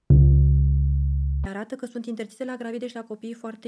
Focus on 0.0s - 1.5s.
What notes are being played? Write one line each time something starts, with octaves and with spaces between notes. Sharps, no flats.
C#2